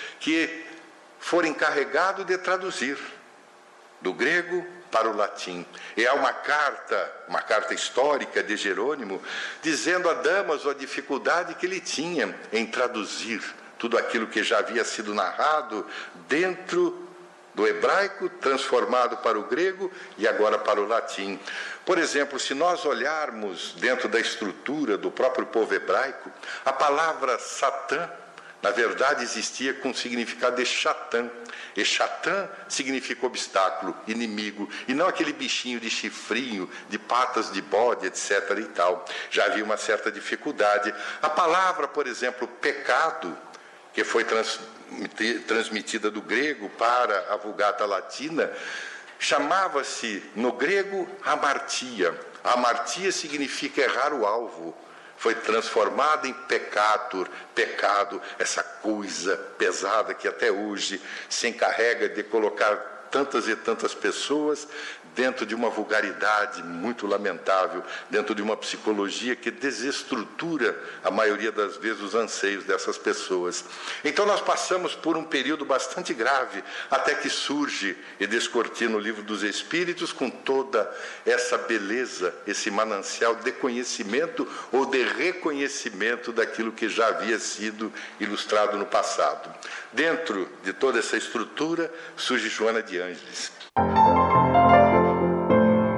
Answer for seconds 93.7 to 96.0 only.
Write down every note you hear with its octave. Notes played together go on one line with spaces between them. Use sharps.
F1 G5
A5
F2
C6
C6
C3 A5
F5
F1
F5
D5
F3 A4
F3
A2 C5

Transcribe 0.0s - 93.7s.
que foi encarregado de traduzir do grego para o latim. E há uma carta, uma carta histórica de Jerônimo, dizendo a Damaso a dificuldade que ele tinha em traduzir tudo aquilo que já havia sido narrado dentro do hebraico, transformado para o grego e agora para o latim. Por exemplo, se nós olharmos dentro da estrutura do próprio povo hebraico, a palavra Satã na verdade, existia com o significado de chatã. E chatã significa obstáculo, inimigo, e não aquele bichinho de chifrinho, de patas de bode, etc. e tal. Já havia uma certa dificuldade. A palavra, por exemplo, pecado, que foi transmitida do grego para a Vulgata Latina, chamava-se no grego amartia. Amartia significa errar o alvo foi transformada em pecator, pecado, essa coisa pesada que até hoje se encarrega de colocar tantas e tantas pessoas dentro de uma vulgaridade muito lamentável, dentro de uma psicologia que desestrutura a maioria das vezes os anseios dessas pessoas. Então nós passamos por um período bastante grave até que surge e descortina o livro dos Espíritos com toda essa beleza, esse manancial de conhecimento ou de reconhecimento daquilo que já havia sido ilustrado no passado. Dentro de toda essa estrutura surge Joana de